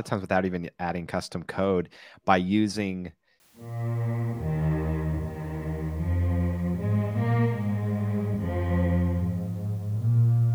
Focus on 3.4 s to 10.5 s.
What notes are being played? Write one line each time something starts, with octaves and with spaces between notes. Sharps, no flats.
A#2
D#2 D#3
D#2 D#3
F2 F3
G#2 G#3
A#2 A#3
G#2 G#3
F2 F3
G#2
A#2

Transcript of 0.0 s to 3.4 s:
times without even adding custom code by using